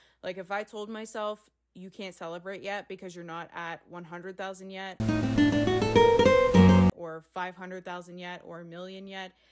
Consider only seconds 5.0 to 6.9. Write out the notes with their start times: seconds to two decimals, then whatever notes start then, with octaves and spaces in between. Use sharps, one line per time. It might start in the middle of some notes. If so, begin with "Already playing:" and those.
Already playing: A2
5.08 D#4
5.23 C4
5.38 D4
5.52 D4
5.67 F#4
5.82 A4
5.96 A#4
6.19 A#4
6.25 C5
6.54 F#2 F#3 A#3 A#4
6.69 C5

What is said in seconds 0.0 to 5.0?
Like if I told myself, you can't celebrate yet because you're not at 100,000 yet